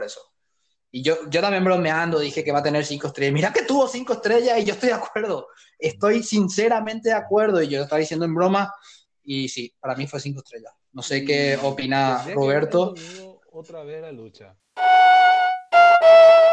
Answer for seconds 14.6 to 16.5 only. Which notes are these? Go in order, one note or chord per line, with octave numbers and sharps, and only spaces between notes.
F#5
F5
E5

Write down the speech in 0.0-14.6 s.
eso. Y yo, yo también bromeando dije que va a tener cinco estrellas. Mira que tuvo cinco estrellas y yo estoy de acuerdo. Estoy sinceramente de acuerdo y yo lo estaba diciendo en broma. Y sí, para mí fue cinco estrellas. No sé qué opina Roberto. otra vez la lucha,